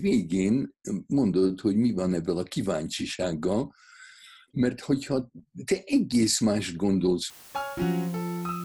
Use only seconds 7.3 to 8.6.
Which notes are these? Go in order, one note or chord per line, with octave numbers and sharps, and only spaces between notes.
C#5 G#5 F6
F3 F#3 C#4 F4 F#4
A4
D#6 E6